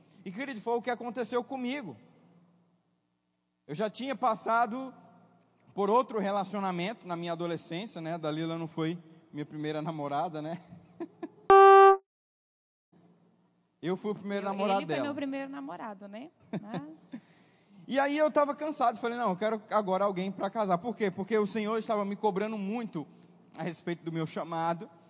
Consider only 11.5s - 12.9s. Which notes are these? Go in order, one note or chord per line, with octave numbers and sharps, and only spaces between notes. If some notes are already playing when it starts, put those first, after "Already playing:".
Already playing: G4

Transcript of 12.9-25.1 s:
Eu fui o primeiro eu, namorado ele dela. Ele foi meu primeiro namorado, né? Mas... e aí eu estava cansado, falei, não, eu quero agora alguém para casar. Por quê? Porque o Senhor estava me cobrando muito a respeito do meu chamado.